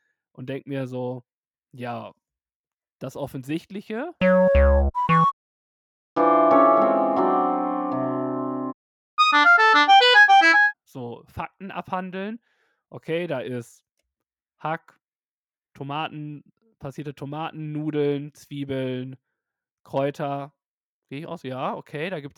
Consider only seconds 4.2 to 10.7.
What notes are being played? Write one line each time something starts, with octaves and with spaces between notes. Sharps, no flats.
F#3 C#5
C#2
B5
E3 C#6
E3 D4 F4 C5
C#4 G4 A4 C#5
G#3 C4
F#3 C4 D4
C3
D#6
D4
F5
A4
D4
G5
B4
G#5
G5
E4
G#5